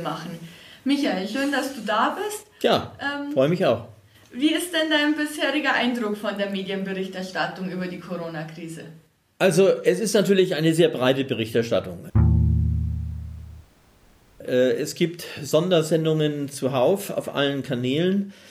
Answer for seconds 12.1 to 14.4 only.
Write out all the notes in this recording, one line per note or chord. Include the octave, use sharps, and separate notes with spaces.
D#2 A2